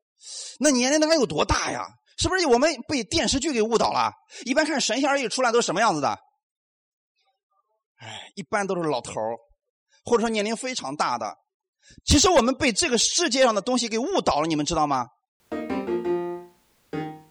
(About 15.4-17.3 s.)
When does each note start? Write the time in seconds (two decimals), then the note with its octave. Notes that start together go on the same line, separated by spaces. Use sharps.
15.52 A#3 D#4
15.69 G3 C4
15.87 F3 A#3
16.05 F3
16.93 D#3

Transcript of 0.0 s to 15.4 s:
那年龄那该有多大呀？是不是我们被电视剧给误导了？一般看神仙一出来都是什么样子的？哎，一般都是老头或者说年龄非常大的。其实我们被这个世界上的东西给误导了，你们知道吗？